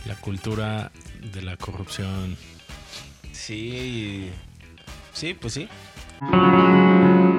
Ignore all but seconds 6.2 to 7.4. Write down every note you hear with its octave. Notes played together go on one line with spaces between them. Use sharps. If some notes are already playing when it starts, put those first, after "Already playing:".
Already playing: C#3
F3 F#3
C#3
F#3
G#3
C#3
F3
C#3
G#3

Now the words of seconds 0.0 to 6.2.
La cultura de la corrupción Sí. Sí, pues sí.